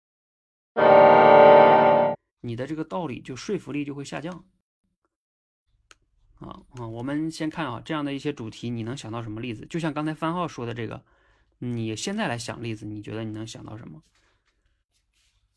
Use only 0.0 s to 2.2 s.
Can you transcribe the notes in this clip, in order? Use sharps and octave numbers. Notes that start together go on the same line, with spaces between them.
A2 D3 D#3 F3 G3 A#3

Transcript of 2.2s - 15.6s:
你的这个道理就说服力就会下降。啊啊，我们先看啊，这样的一些主题，你能想到什么例子？就像刚才番号说的这个，你现在来想例子，你觉得你能想到什么？